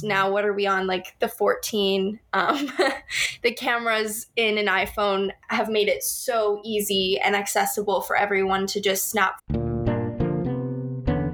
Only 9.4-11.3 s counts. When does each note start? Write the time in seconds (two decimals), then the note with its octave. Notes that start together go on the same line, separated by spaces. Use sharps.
9.50 D2 A#2
9.86 G2 A#2 A#3 D4
10.20 D3 F3 A#3
10.45 C3 B3
11.07 E2 D3 B3 C#4